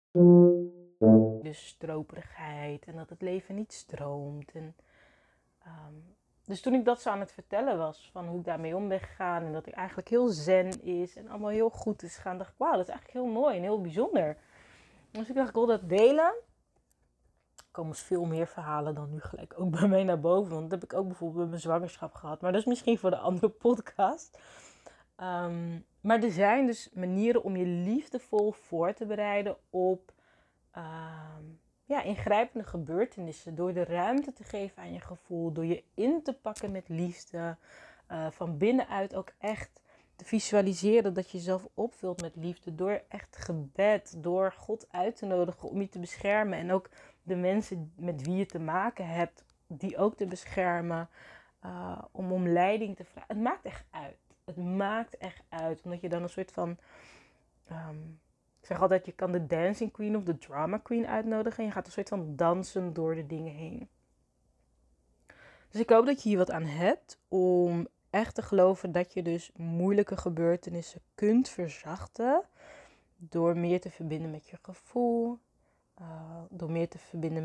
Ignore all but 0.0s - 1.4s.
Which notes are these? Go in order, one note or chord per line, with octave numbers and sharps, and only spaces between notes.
F3
A2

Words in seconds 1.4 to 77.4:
dus stroperigheid en dat het leven niet stroomt. En, um, dus toen ik dat zo aan het vertellen was, van hoe ik daarmee om ben gegaan en dat ik eigenlijk heel zen is en allemaal heel goed is gaan, dacht ik, wauw, dat is eigenlijk heel mooi en heel bijzonder. Dus ik dacht, ik wil dat delen komen veel meer verhalen dan nu gelijk ook bij mij naar boven. Want dat heb ik ook bijvoorbeeld bij mijn zwangerschap gehad. Maar dat is misschien voor de andere podcast. Um, maar er zijn dus manieren om je liefdevol voor te bereiden op um, ja, ingrijpende gebeurtenissen. Door de ruimte te geven aan je gevoel. Door je in te pakken met liefde. Uh, van binnenuit ook echt te visualiseren dat je jezelf opvult met liefde. Door echt gebed. Door God uit te nodigen om je te beschermen. En ook de mensen met wie je te maken hebt, die ook te beschermen. Uh, om om leiding te vragen. Het maakt echt uit. Het maakt echt uit. Omdat je dan een soort van. Um, ik zeg altijd, je kan de dancing queen of de drama queen uitnodigen. En je gaat een soort van dansen door de dingen heen. Dus ik hoop dat je hier wat aan hebt om echt te geloven dat je dus moeilijke gebeurtenissen kunt verzachten. Door meer te verbinden met je gevoel, uh, door meer te verbinden